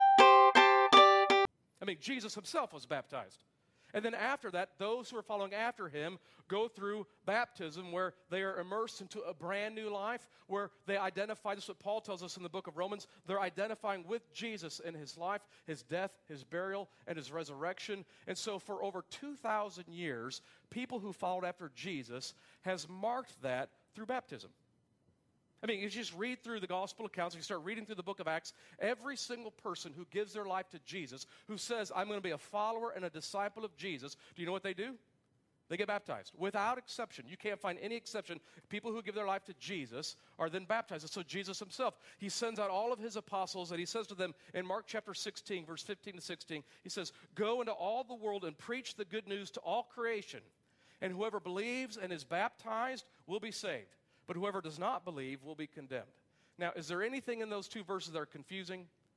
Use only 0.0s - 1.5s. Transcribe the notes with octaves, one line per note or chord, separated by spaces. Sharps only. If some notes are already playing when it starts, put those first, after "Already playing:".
Already playing: G5
G4 C5
G4 C5 A5
G4 D5 D6
G4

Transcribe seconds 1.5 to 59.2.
I mean, Jesus himself was baptized. And then after that, those who are following after him go through baptism where they are immersed into a brand new life, where they identify, this is what Paul tells us in the book of Romans, they're identifying with Jesus in his life, his death, his burial, and his resurrection. And so for over 2,000 years, people who followed after Jesus has marked that through baptism. I mean, you just read through the gospel accounts, you start reading through the book of Acts, every single person who gives their life to Jesus, who says, I'm going to be a follower and a disciple of Jesus, do you know what they do? They get baptized without exception. You can't find any exception. People who give their life to Jesus are then baptized. And so Jesus himself, he sends out all of his apostles and he says to them in Mark chapter 16, verse 15 to 16, he says, Go into all the world and preach the good news to all creation. And whoever believes and is baptized will be saved but whoever does not believe will be condemned. Now, is there anything in those two verses that are confusing,